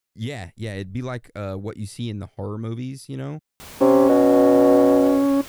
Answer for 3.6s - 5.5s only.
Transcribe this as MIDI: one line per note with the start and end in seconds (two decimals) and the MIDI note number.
3.81 4.06 48
3.81 5.41 61
4.09 5.20 47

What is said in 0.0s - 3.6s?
Yeah. Yeah. It'd be like uh, what you see in the horror movies, you know,